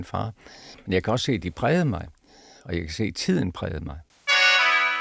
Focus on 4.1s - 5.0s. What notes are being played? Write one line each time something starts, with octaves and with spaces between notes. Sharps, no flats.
B3 D4 F#4 C#5
B3 E4